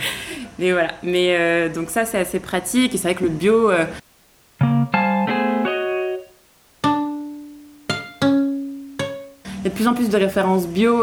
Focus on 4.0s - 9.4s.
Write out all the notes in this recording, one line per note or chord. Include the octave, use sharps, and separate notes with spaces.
C#3 A#3
G3 C5 F5 G#5 A5
A3 B3 D4 G#4 C5 G#5
F#4 C#5 D#5
D4
F5
C#4
C#5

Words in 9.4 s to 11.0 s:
il y a de plus en plus de références bio.